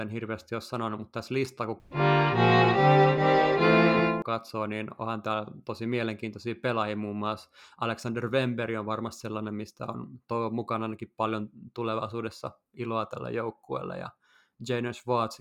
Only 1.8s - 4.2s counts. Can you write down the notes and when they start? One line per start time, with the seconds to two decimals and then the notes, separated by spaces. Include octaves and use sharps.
1.93 D3 G3 A#3 F4
2.35 A#2 F3 G#3 F#4
2.75 D3 G3 C4 G4
3.17 D#3 G3 C4 G4
3.58 E3 A3 C4 F4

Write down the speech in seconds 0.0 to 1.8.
en hirveästi ole sanonut, mutta tässä lista kun